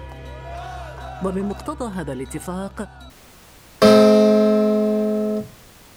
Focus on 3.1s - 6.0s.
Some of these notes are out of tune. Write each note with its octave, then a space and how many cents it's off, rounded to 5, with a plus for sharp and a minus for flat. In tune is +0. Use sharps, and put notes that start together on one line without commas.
G#3 +45 C4 +0